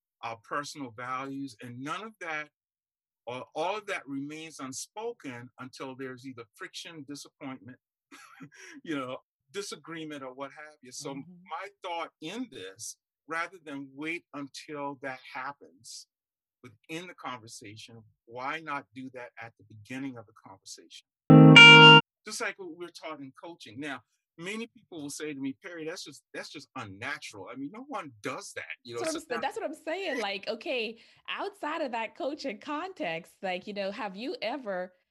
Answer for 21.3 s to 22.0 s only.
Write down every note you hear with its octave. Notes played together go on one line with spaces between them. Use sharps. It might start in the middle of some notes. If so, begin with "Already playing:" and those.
Already playing: D#3 A3 C4
A#4